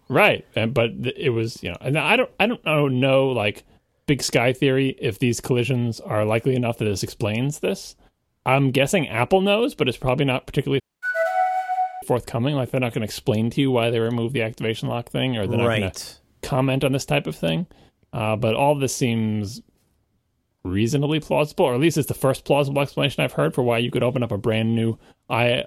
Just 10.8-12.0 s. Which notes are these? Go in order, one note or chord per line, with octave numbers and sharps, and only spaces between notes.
F#6
E5
F#5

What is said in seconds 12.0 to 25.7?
forthcoming. Like they're not going to explain to you why they removed the activation lock thing, or they're not going to comment on this type of thing. Uh, but all this seems reasonably plausible, or at least it's the first plausible explanation I've heard for why you could open up a brand new I-